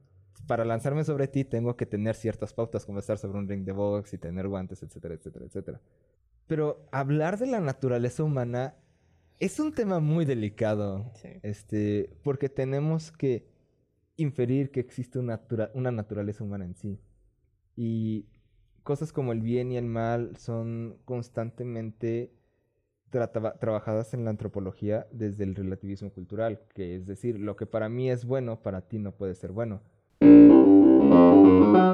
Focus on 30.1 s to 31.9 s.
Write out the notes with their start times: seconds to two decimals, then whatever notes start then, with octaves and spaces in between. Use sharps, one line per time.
30.21 A#1
30.49 C2
30.62 G2
30.81 C2
30.98 C#2
31.11 F2
31.31 G2
31.44 F#2
31.60 G#2
31.74 F#3